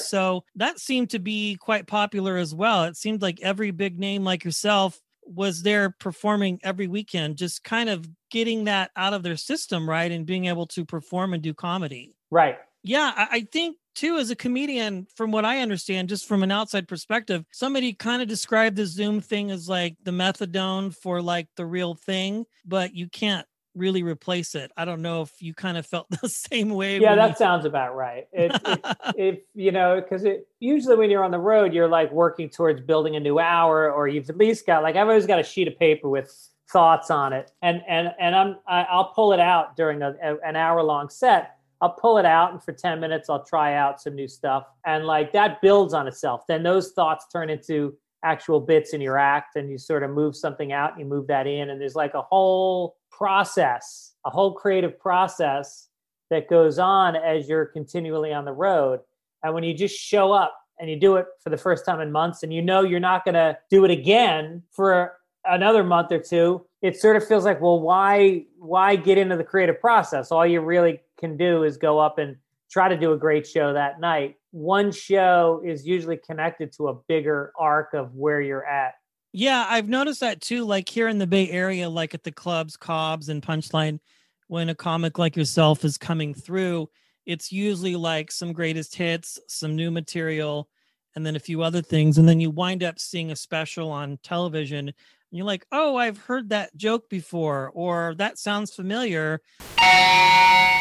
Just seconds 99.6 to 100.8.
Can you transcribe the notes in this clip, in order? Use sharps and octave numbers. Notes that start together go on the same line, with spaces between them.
F#5 A#5